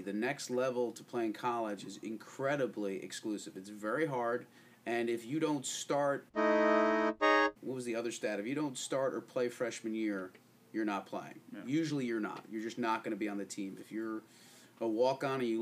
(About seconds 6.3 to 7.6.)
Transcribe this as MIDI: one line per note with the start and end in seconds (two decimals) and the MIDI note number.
6.36 7.09 57
6.36 7.09 63
6.36 7.09 64
6.36 7.09 75
7.22 7.46 63
7.22 7.46 68
7.22 7.46 73
7.22 7.46 75
7.22 7.46 82
7.22 7.46 85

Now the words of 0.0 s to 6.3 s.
The next level to play in college is incredibly exclusive. It's very hard, and if you don't start,